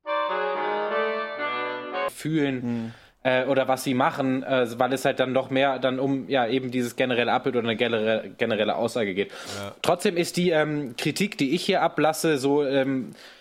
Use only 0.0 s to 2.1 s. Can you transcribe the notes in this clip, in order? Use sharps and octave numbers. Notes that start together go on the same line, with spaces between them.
D#4 F#4 C5 D5
F#3 G#4
D#3 F3 G3 G#3
A3 D5
B2 D4
F#3 G#3 B3 F#4 C5 C#5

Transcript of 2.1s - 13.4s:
fühlen äh, oder was sie machen, äh, weil es halt dann noch mehr dann um ja eben dieses generelle Abbild oder eine generelle, generelle Aussage geht. Trotzdem ist die ähm, Kritik, die ich hier ablasse, so ähm,